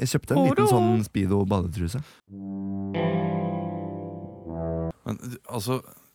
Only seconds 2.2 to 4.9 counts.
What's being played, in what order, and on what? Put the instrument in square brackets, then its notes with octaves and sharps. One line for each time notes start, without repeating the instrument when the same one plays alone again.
[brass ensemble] G2
[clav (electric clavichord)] E3 F3 G3
[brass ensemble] E2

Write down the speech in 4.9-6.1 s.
Men altså,